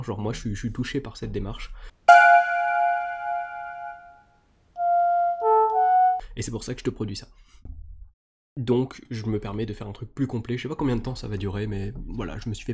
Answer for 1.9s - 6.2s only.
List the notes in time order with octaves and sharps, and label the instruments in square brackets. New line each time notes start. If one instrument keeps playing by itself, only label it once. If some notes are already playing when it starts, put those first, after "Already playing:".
[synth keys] F5 G#5 F6 F#6 D7
[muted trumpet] F5
A4
F#5